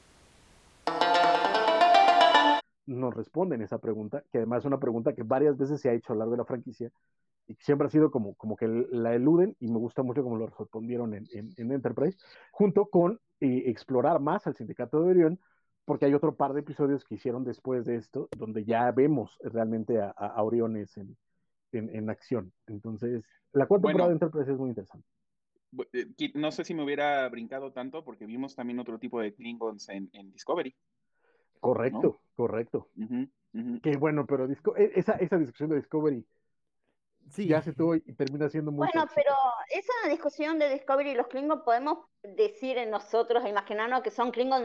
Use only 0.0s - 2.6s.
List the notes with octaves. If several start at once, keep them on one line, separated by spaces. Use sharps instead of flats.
E3
F3
F3
E3
F3
G3
A3
E4
F4
G4
F4
E4
D4